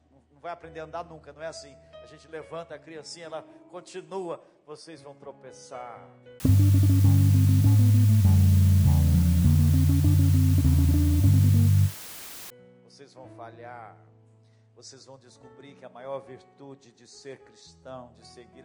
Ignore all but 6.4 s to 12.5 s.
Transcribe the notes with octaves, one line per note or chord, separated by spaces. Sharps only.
G2 D3 C4
D4
C#4
D4
C#4
G2 D3 C#4
C4
C4
G#2 C#4
B3
B3
A3
F#2 D3 G#3
E2 C#3
F3
F2 D3 A#3
A#3
C4
C#4
F#2 D3 D4
C#4
C4
C#4
E2 C#3 C4
C#4
C#4
D4
G2 D3 C#4
C4
B3
A#3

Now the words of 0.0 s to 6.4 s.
não vai aprender a andar nunca, não é assim. A gente levanta a criancinha, ela continua, vocês vão tropeçar,